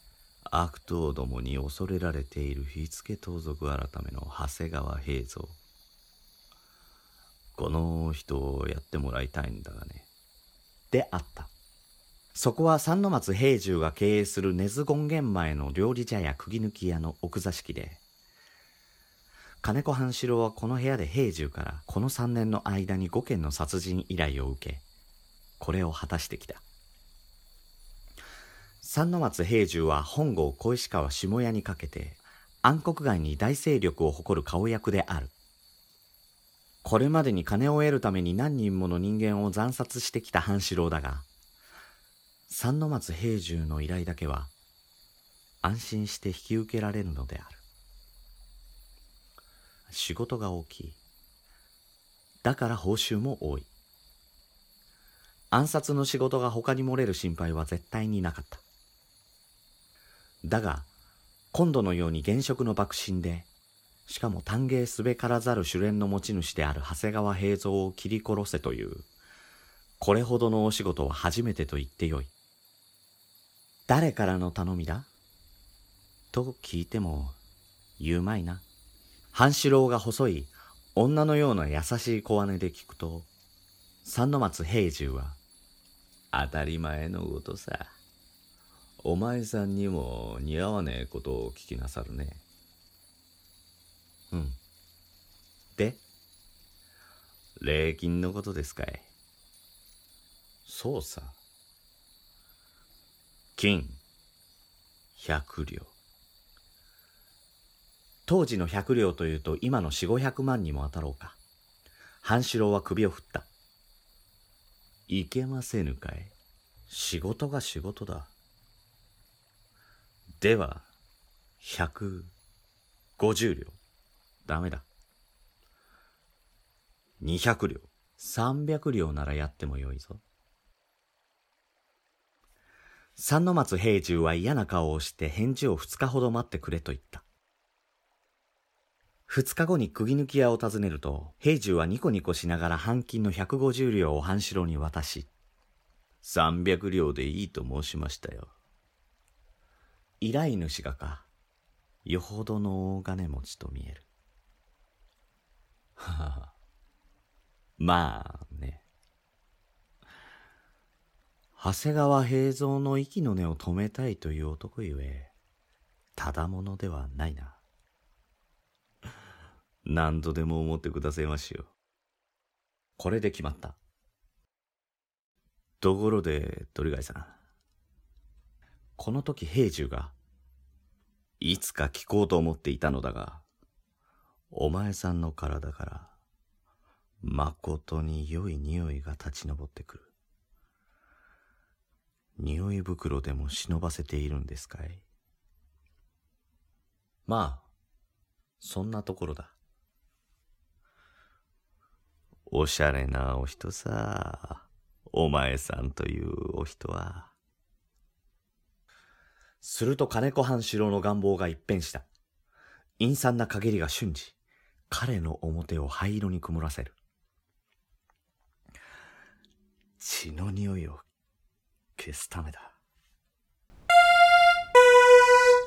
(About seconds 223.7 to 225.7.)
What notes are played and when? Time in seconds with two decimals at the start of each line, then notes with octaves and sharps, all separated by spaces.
223.90 F5
224.75 B4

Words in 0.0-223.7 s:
悪党どもに恐れられている火付盗賊改めの長谷川平蔵。この人をやってもらいたいんだがね。であった。そこは三の松平重が経営する根津権現前の料理茶屋釘抜き屋の奥座敷で、金子半四郎はこの部屋で平重からこの3年の間に5件の殺人依頼を受け、これを果たしてきた。三の松平重は本郷小石川下屋にかけて暗黒街に大勢力を誇る顔役である。これまでに金を得るために何人もの人間を惨殺してきた半四郎だが、三の松平重の依頼だけは安心して引き受けられるのである。仕事が大きい。だから報酬も多い。暗殺の仕事が他に漏れる心配は絶対になかった。だが、今度のように現職の幕臣で、しかも丹芸すべからざる主練の持ち主である長谷川平蔵を切り殺せという、これほどのお仕事は初めてと言ってよい。誰からの頼みだ？と聞いても、言うまいな。半四郎が細い女のような優しい小姉で聞くと、三の松平重は、当たり前のことさ。お前さんにも似合わねえことを聞きなさるね。うん。で礼金のことですかい？そうさ。金、百両。当時の百両というと今の四五百万にも当たろうか。半四郎は首を振った。いけませぬかい。仕事が仕事だ。では、百五十両。ダメだ。二百両。三百両ならやってもよいぞ。三の松平重は嫌な顔をして返事を二日ほど待ってくれと言った。二日後に釘抜き屋を訪ねると、平重はニコニコしながら半金の百五十両を半城に渡し、三百両でいいと申しましたよ。依頼主がか、よほどの大金持ちと見える。ははまあね。長谷川平蔵の息の根を止めたいという男ゆえ、ただものではないな。何度でも思ってくださいましよ。これで決まった。ところで、鳥貝さん。この時平重が、いつか聞こうと思っていたのだが、お前さんの体から、誠に良い匂いが立ち上ってくる。匂い袋でも忍ばせているんですかい？まあ、そんなところだ。おしゃれなお人さ。お前さんというお人は。すると金子半四郎の願望が一変した。陰惨な陰りが瞬時、彼の表を灰色に曇らせる。血の匂いを消すためだ。